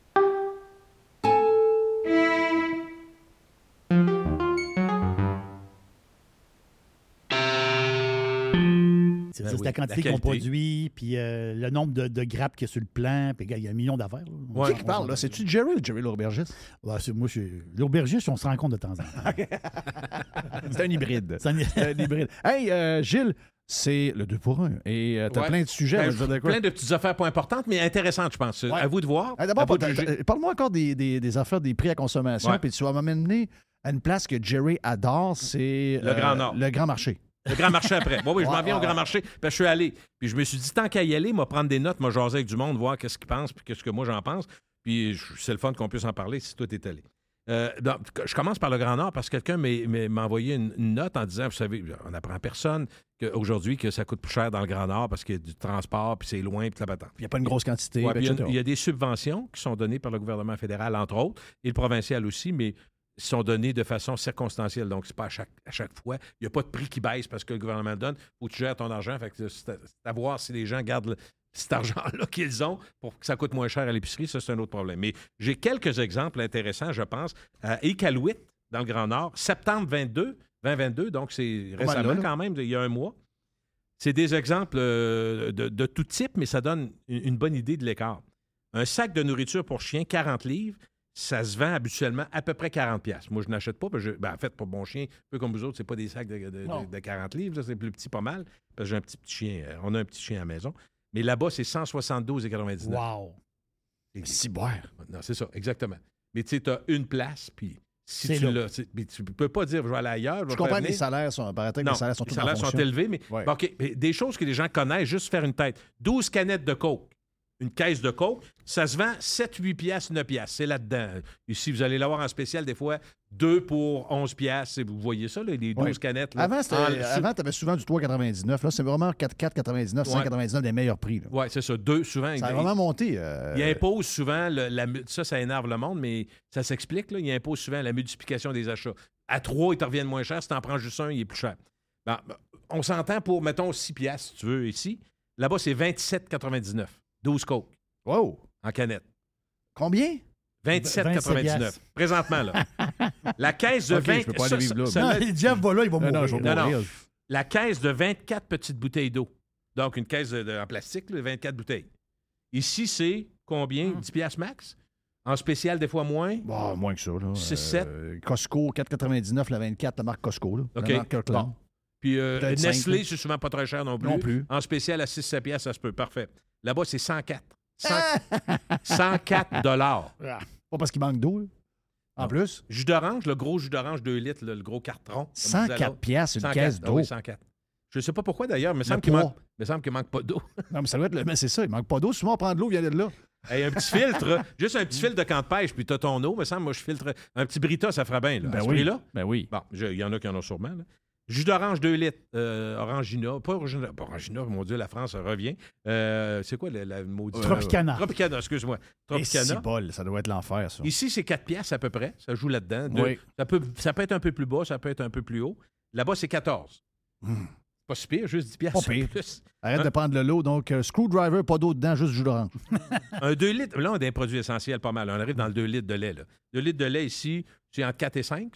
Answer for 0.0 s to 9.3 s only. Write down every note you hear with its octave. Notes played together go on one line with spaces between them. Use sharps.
G4
A4 G#5
E4
F3
G4
D#2
F4
C#7
F#3
G#4
F#2
G2
G4 E5
F3